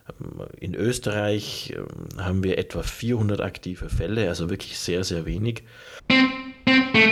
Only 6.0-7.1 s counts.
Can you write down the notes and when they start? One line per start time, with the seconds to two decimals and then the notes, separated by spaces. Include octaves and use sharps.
6.10 C4
6.68 C4
6.95 A3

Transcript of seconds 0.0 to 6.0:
In Österreich äh, haben wir etwa 400 aktive Fälle, also wirklich sehr, sehr wenig.